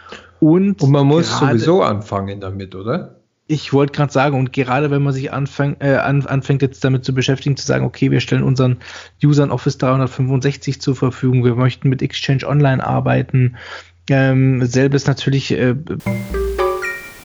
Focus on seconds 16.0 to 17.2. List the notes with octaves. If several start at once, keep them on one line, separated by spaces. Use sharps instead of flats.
A#2 G3 C7
A#1 G4
F#4 G#4 C#5 G5 B5 D6
F6 A#6 D7